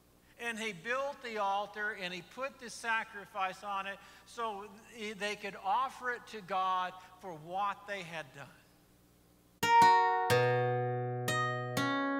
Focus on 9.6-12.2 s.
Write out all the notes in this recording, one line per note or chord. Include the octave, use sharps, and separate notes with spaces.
A#4
F#4
B2
D#5
C#4